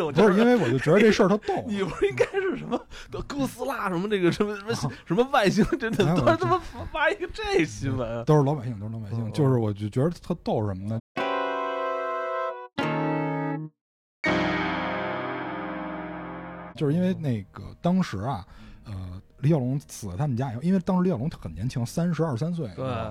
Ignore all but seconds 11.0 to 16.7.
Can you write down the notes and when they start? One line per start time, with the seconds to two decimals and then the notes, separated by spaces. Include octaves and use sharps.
11.17 C#4 F#4 G4 B4 C5 E5
12.79 D#3 A#3 C#4 D#4 F4 A4
14.24 C2 G2 F3 D#4 A#6 C#7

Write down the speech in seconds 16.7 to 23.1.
就是因为那个当时啊。呃，李小龙死在他们家以后，因为当时李小龙很年轻，三十二三岁，对，